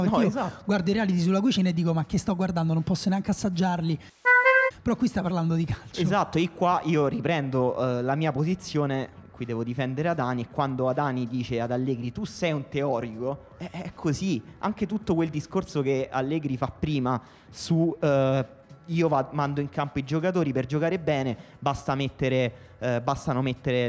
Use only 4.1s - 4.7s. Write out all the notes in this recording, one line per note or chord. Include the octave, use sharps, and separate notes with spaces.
B4
C5